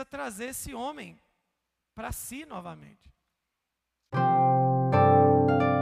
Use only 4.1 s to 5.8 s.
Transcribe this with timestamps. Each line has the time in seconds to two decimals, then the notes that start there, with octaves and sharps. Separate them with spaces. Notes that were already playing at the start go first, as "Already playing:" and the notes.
4.12 C3 F3 C4 G4 C5
4.92 G2 G3 C4 A4 D5
5.48 F5
5.60 D5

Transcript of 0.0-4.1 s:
trazer esse homem para si novamente.